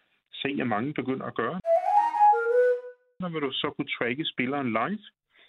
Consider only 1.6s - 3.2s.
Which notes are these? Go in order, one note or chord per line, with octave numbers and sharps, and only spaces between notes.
E5
F#5
G#5
A#5
G#5
A#4
B4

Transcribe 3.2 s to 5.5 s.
Der vil du så kunne tracke spilleren live.